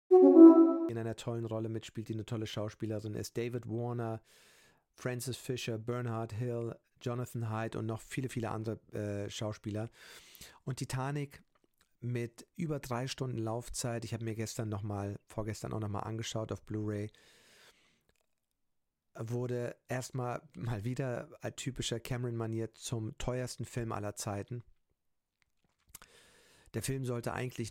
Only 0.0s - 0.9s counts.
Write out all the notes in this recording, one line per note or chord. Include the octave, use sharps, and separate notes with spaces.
F#4
C#4
E4